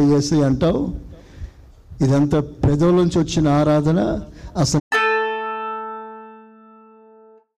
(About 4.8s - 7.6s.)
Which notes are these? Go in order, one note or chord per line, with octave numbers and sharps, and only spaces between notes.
A3 A4 A5